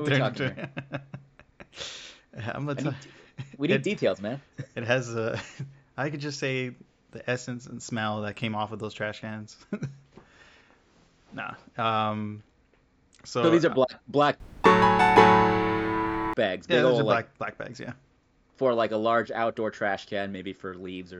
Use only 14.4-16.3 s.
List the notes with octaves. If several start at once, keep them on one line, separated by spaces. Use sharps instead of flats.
A2 F#3 A3 A5 C#6
G#5 B5
F#5 A5
A2 F#3 A3 G#5 B5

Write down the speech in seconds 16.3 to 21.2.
bags, Yeah, those are like black black bags. Yeah. for like a large outdoor trash can, maybe for leaves or